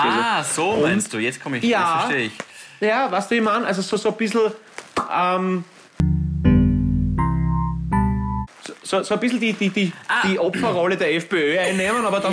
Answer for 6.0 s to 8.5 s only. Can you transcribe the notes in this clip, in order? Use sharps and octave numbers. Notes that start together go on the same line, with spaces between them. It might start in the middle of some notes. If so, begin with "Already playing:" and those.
Already playing: D#2 D3 F3
G1 F2 D3 G3 B3
C2 C3 E3 A#5 C6
C#2 B2 G3 A5 B5